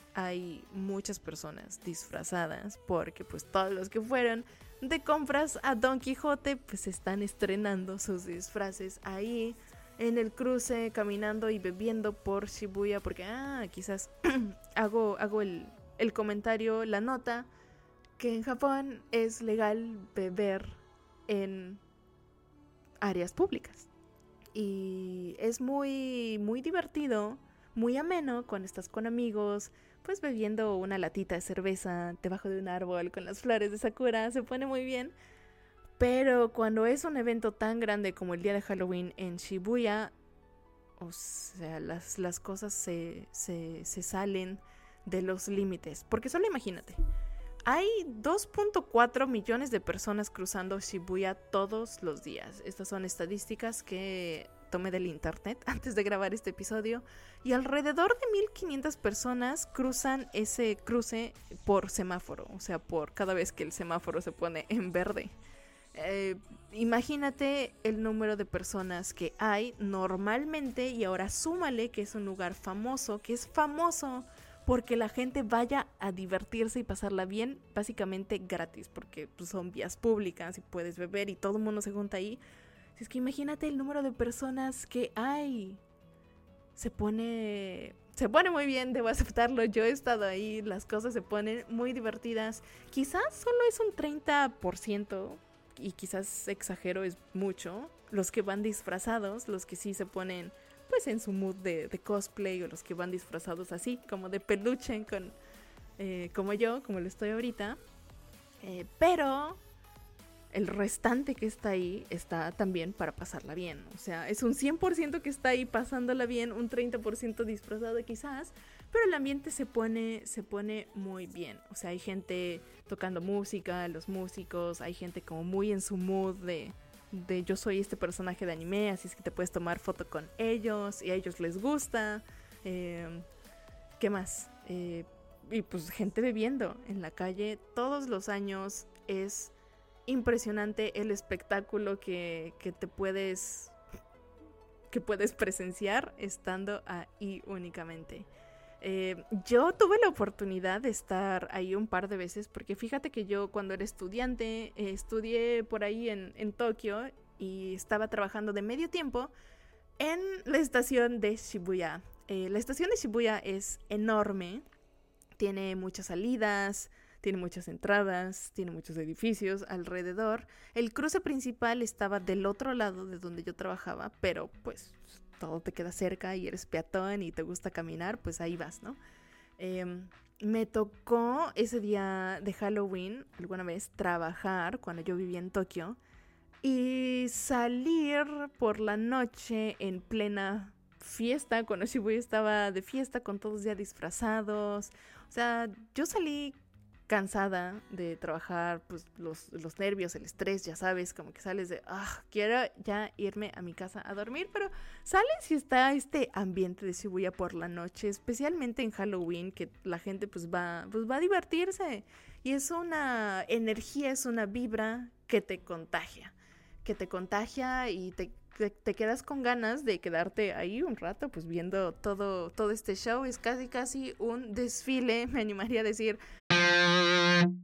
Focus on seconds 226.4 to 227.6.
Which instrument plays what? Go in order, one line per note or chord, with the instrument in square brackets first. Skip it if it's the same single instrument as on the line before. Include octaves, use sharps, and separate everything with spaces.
[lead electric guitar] F3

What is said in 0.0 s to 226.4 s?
Hay muchas personas disfrazadas porque pues todos los que fueron de compras a Don Quijote pues están estrenando sus disfraces ahí en el cruce caminando y bebiendo por Shibuya porque, ah, quizás hago, hago el, el comentario, la nota, que en Japón es legal beber en áreas públicas. Y es muy, muy divertido, muy ameno cuando estás con amigos, pues bebiendo una latita de cerveza debajo de un árbol con las flores de Sakura, se pone muy bien. Pero cuando es un evento tan grande como el día de Halloween en Shibuya, o sea, las, las cosas se, se, se salen de los límites. Porque solo imagínate, hay 2.4 millones de personas cruzando Shibuya todos los días. Estas son estadísticas que tomé del internet antes de grabar este episodio. Y alrededor de 1500 personas cruzan ese cruce por semáforo. O sea, por cada vez que el semáforo se pone en verde. Eh, imagínate el número de personas que hay normalmente y ahora súmale que es un lugar famoso, que es famoso porque la gente vaya a divertirse y pasarla bien, básicamente gratis, porque pues, son vías públicas y puedes beber y todo el mundo se junta ahí. Es que imagínate el número de personas que hay. Se pone se pone muy bien, debo aceptarlo. Yo he estado ahí, las cosas se ponen muy divertidas. Quizás solo es un 30%, y quizás exagero es mucho, los que van disfrazados, los que sí se ponen pues en su mood de, cosplay o los que van disfrazados así, como de peluche, con, eh, como yo, como lo estoy ahorita. Eh, pero el restante que está ahí está también para pasarla bien. O sea, es un 100% que está ahí pasándola bien, un 30% disfrazado quizás, pero el ambiente se pone, se pone muy bien. O sea, hay gente tocando música, los músicos, hay gente como muy en su mood de, de yo soy este personaje de anime, así es que te puedes tomar foto con ellos y a ellos les gusta. Em, ¿Qué más? Eh, y pues gente bebiendo en la calle todos los años es impresionante el espectáculo que, que te puedes que puedes presenciar estando ahí únicamente. Eh, yo tuve la oportunidad de estar ahí un par de veces porque fíjate que yo cuando era estudiante eh, estudié por ahí en, Tokio y estaba trabajando de medio tiempo en la estación de Shibuya. Eh, la estación de Shibuya es enorme, tiene muchas salidas, tiene muchas entradas, tiene muchos edificios alrededor. El cruce principal estaba del otro lado de donde yo trabajaba, pero pues todo te queda cerca y eres peatón y te gusta caminar, pues ahí vas, ¿no? Em, me tocó ese día de Halloween, alguna vez, trabajar cuando yo vivía en Tokio y salir por la noche en plena fiesta, cuando Shibuya estaba de fiesta con todos ya disfrazados. O sea, yo salí cansada de trabajar, pues los, los, nervios, el estrés, ya sabes, como que sales de, ah, quiero ya irme a mi casa a dormir, pero sales y está este ambiente de Shibuya por la noche, especialmente en Halloween, que la gente pues va, pues va a divertirse. Y es una energía, es una vibra que te contagia, que te contagia y te te, quedas con ganas de quedarte ahí un rato, pues viendo todo, todo este show. Es casi, casi un desfile, me animaría a decir.